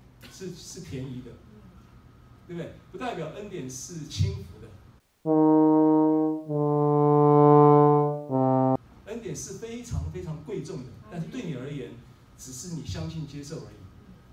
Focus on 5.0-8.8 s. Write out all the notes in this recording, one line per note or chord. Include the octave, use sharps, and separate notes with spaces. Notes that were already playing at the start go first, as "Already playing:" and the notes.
D#3
D3
C3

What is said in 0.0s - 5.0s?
是是便宜的，对不对？不代表恩典是轻浮的，